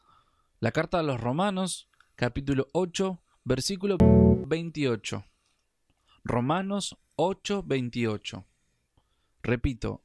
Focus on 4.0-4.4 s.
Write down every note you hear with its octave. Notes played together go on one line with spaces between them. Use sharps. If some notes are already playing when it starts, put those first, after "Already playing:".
Already playing: E2 B2 F#3 A3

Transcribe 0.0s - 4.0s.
La carta a los romanos, capítulo 8, versículo